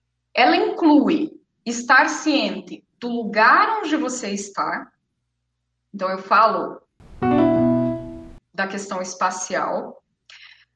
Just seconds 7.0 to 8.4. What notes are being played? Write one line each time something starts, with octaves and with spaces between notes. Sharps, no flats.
B2 F#4
D4
E4
B2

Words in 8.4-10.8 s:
da questão espacial,